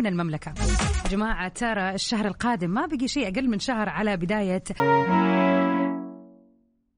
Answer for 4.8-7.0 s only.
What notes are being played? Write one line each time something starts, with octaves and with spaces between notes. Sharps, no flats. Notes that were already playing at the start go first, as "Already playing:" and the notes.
Already playing: C#3 A#4
F#3 A#3 C#4 E4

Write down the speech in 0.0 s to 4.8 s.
المملكة. جماعة ترى الشهر القادم ما بقي شيء أقل من شهر على بداية